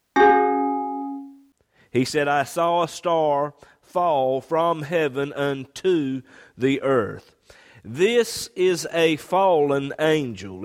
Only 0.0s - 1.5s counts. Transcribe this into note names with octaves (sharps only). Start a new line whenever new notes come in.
C#4 F#4 G#4 G#5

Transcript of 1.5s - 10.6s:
He said, I saw a star fall from heaven unto the earth. This is a fallen angel.